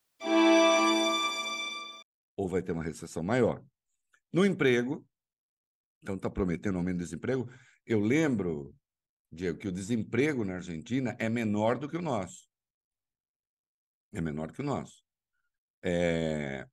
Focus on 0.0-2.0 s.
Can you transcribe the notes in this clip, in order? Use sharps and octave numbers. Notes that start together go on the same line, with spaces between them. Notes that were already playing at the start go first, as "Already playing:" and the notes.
A3 E4 G4 D6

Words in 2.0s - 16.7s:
ou vai ter uma recessão maior. No emprego, então está prometendo aumento do desemprego. Eu lembro Diego, que o desemprego na Argentina é menor do que o nosso. É menor que o nosso. É,